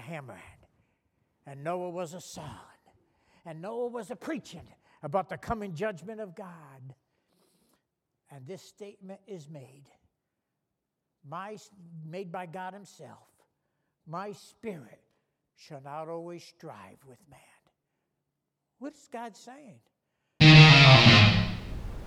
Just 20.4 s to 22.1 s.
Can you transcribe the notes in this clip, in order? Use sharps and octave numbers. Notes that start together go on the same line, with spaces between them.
D#3
D#3
C#3
C3
A#2
G#2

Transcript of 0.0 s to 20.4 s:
hammerhead, and Noah was a son, and Noah was a preaching about the coming judgment of God. And this statement is made, my, made by God Himself. My spirit shall not always strive with man. What is God saying?